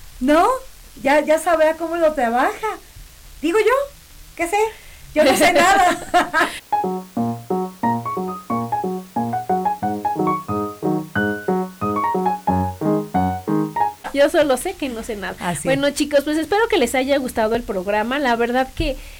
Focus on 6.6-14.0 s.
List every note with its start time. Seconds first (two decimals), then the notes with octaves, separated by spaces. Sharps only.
6.72 G#5
6.84 F#3
7.17 A#2
7.50 F#3
7.83 A#2 A#5
8.05 C#6
8.17 F#3
8.28 D#6
8.50 A#2 C#6
8.72 G#5
8.84 F#3
9.16 A#2 G#5
9.33 F#5
9.49 F#3 F#5
9.65 G#5
9.82 G#2 F#5
10.05 G#5
10.15 D#3 F#3
10.27 C#6
10.48 G#2 D#6
10.82 D#3 F#3
11.15 G#2 F#6
11.48 F#3
11.81 G#2 D#6
11.96 C#6
12.04 A#5
12.14 F#3
12.26 G#5
12.47 F#2 G#5
12.81 D#3 G#3
13.14 F#2 F#5
13.48 D#3 G#3
13.76 A#5
13.80 G#5